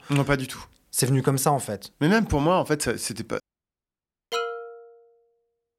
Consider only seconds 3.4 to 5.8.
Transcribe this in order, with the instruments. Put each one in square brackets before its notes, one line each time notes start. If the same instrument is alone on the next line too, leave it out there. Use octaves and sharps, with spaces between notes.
[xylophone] A#4 F5 B5 E6 F6 D#7